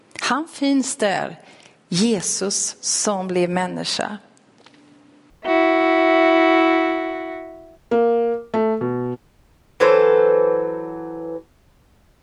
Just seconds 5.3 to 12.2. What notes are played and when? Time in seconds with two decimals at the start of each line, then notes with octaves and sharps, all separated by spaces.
5.43 E4 F#4 E5
7.91 A#3
8.54 A3
8.81 B2
9.80 E3 F#3 A4 C5